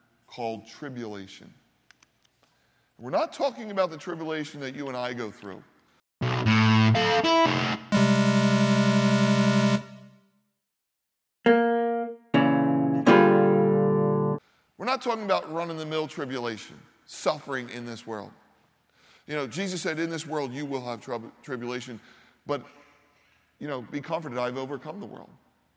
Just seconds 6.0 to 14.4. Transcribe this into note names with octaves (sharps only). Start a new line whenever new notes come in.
B1
A2
A4 F5
E4
A3 D#4
C3 G3 G#3
A#3
A#2 C#3 E3
A#2 D3 G3 F4 G#4 B4